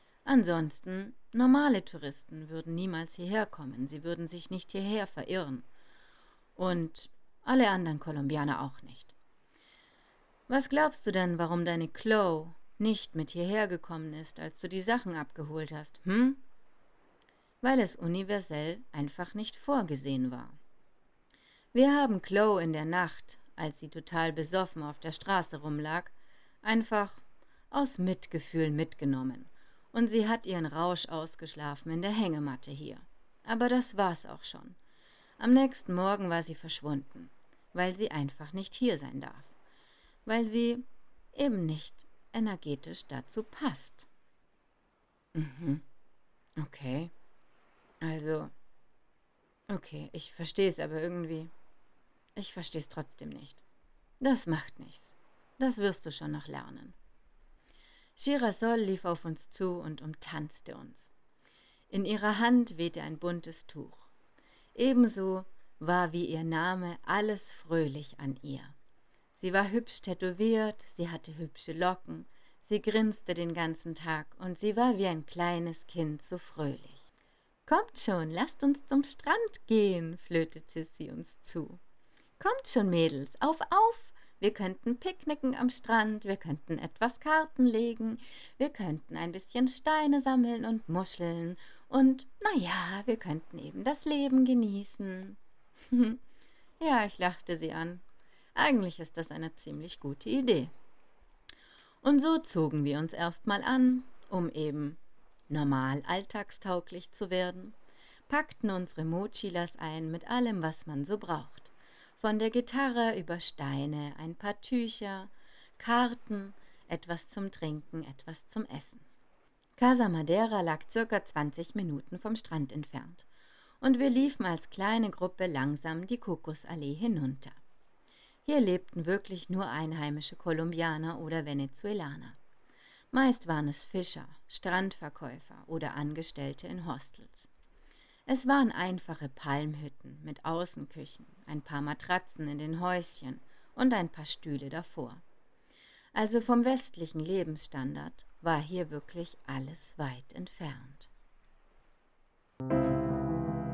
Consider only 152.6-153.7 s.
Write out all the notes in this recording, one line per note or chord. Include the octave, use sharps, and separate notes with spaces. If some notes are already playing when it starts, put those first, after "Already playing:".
Already playing: C3
C#2 C4 E4
C3
C#2
E3
C#2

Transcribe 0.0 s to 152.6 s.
Ansonsten, normale Touristen würden niemals hierher kommen, sie würden sich nicht hierher verirren. Und alle anderen Kolumbianer auch nicht. Was glaubst du denn, warum deine Chloe nicht mit hierher gekommen ist, als du die Sachen abgeholt hast, hm? Weil es universell einfach nicht vorgesehen war. Wir haben Chloe in der Nacht, als sie total besoffen auf der Straße rumlag, einfach aus Mitgefühl mitgenommen und sie hat ihren Rausch ausgeschlafen in der Hängematte hier. Aber das war's auch schon. Am nächsten Morgen war sie verschwunden, weil sie einfach nicht hier sein darf, weil sie eben nicht energetisch dazu passt. Mhm. Okay. Also. Okay, ich verstehe es aber irgendwie. Ich verstehe es trotzdem nicht. Das macht nichts. Das wirst du schon noch lernen. Girasol lief auf uns zu und umtanzte uns. In ihrer Hand wehte ein buntes Tuch. Ebenso war wie ihr Name alles fröhlich an ihr. Sie war hübsch tätowiert, sie hatte hübsche Locken, sie grinste den ganzen Tag und sie war wie ein kleines Kind so fröhlich. Kommt schon, lasst uns zum Strand gehen, flötete sie uns zu. Kommt schon, Mädels, auf, auf, wir könnten picknicken am Strand, wir könnten etwas Karten legen, wir könnten ein bisschen Steine sammeln und Muscheln und, na ja, wir könnten eben das Leben genießen. ja, ich lachte sie an. Eigentlich ist das eine ziemlich gute Idee. Und so zogen wir uns erstmal an, um eben normal alltagstauglich zu werden. packten unsere Mochilas ein mit allem, was man so braucht. Von der Gitarre über Steine, ein paar Tücher, Karten, etwas zum Trinken, etwas zum Essen. Casa Madeira lag circa 20 Minuten vom Strand entfernt und wir liefen als kleine Gruppe langsam die Kokosallee hinunter. Hier lebten wirklich nur einheimische Kolumbianer oder Venezuelaner. Meist waren es Fischer, Strandverkäufer oder Angestellte in Hostels. Es waren einfache Palmhütten mit Außenküchen, ein paar Matratzen in den Häuschen und ein paar Stühle davor. Also vom westlichen Lebensstandard war hier wirklich alles weit entfernt.